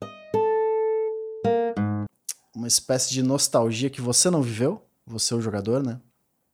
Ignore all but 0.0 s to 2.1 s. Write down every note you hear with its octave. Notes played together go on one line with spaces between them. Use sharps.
D#5
A4
A#3
G#2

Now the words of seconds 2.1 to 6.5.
uma espécie de nostalgia que você não viveu, você o jogador, né?